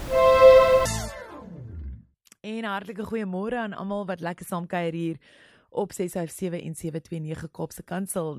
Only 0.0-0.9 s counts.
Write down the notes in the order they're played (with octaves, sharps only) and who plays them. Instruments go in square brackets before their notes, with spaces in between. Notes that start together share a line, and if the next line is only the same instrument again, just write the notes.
[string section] C5 E5